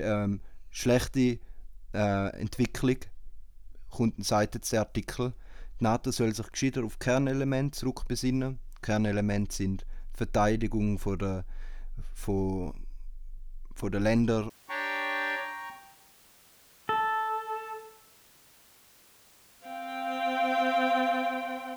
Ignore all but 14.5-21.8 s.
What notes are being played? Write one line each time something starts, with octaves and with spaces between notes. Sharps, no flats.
D4 G4 C#5 G5 A#5 C#6
A4
C4 F5 G5